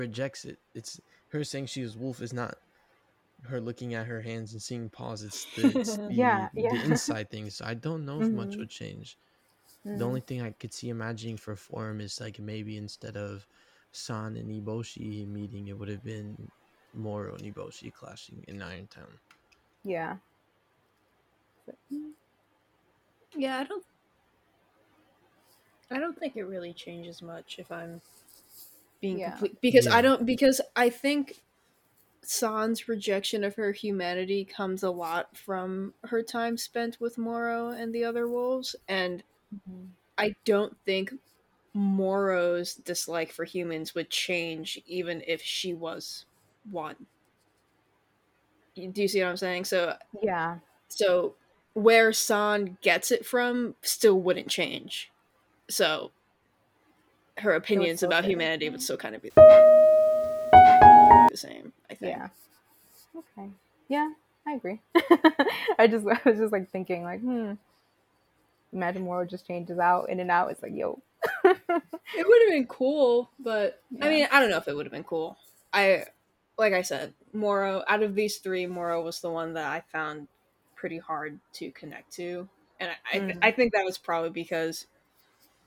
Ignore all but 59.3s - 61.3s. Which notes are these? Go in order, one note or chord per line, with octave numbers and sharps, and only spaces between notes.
D#5
F#5
G#5
A#5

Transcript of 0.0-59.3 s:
rejects it. It's her saying she is wolf is not her looking at her hands and seeing paws. It's the, it's the, yeah, yeah. the inside things. So I don't know if mm-hmm. much would change. Mm-hmm. The only thing I could see imagining for form is like maybe instead of San and Eboshi meeting, it would have been Moro and Eboshi clashing in Irontown. Yeah. Yeah, I don't. I don't think it really changes much if I'm being yeah. complete because yeah. I don't because I think San's rejection of her humanity comes a lot from her time spent with Moro and the other wolves, and mm-hmm. I don't think Moro's dislike for humans would change even if she was one. Do you see what I'm saying? So yeah. So where San gets it from still wouldn't change. So her opinions about humanity would still kind of be